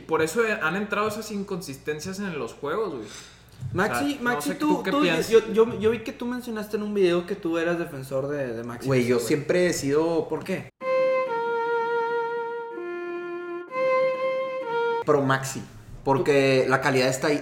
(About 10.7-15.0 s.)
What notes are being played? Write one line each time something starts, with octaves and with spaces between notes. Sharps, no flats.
C5
A#4
F4
C5
C5
A#4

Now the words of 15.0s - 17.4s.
pro Maxi. Porque la calidad está ahí.